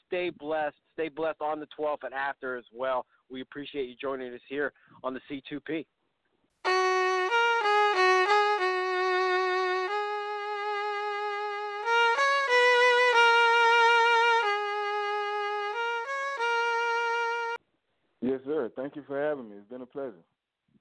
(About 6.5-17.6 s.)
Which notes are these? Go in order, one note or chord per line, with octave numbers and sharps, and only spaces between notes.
F#4
A#4
G#4
F#4
G#4
F#4
G#4
A#4
C#5
B4
A#4
G#4
A#4
C#5
A#4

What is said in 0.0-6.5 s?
Stay blessed. Stay blessed on the 12th and after as well. We appreciate you joining us here on the C2P.